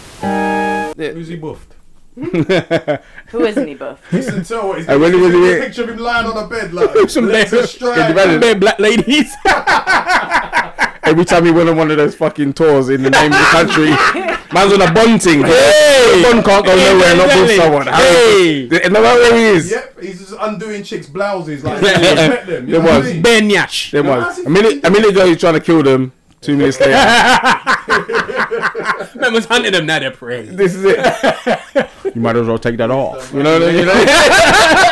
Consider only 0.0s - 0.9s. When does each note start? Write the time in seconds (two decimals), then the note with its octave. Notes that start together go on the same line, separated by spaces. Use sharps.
0.23 G3 D#4 A#4 G#5